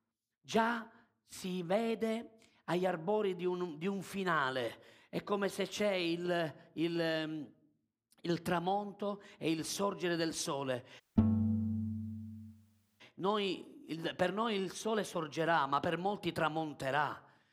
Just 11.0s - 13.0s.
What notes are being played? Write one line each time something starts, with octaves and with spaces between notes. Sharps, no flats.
G2 A3